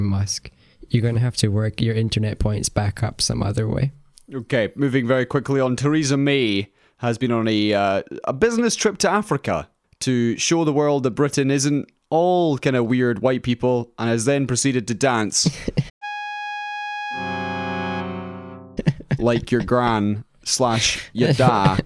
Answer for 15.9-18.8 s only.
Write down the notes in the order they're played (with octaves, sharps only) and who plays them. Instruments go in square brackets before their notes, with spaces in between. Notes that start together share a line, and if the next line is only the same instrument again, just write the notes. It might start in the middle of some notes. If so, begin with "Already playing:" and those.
[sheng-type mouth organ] G#5
[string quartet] G2 C3 F#3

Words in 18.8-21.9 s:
like your gran slash your da.